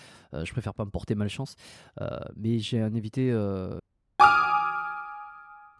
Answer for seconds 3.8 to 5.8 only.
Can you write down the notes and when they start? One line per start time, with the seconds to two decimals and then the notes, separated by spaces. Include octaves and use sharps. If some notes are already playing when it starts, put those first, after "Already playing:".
4.20 G#5 D6 D#6 F6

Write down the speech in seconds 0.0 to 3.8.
euh, je préfère pas me porter malchance. Mais j'ai un invité